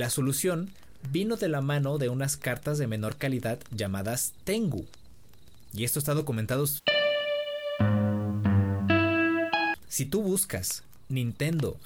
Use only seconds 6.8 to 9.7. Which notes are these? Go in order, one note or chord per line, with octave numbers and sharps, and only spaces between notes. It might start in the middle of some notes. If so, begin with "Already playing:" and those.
D5
G#2
G2
E4
G#5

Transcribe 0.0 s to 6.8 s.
la solución vino de la mano de unas cartas de menor calidad llamadas Tengu. Y esto está documentado.